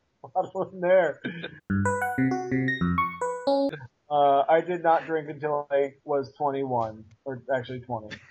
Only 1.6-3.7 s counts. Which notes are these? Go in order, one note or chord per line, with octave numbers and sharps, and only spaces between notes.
G2
B4
F#5
C3
F#4
C3
A#6
F2
C#6
B4
C#4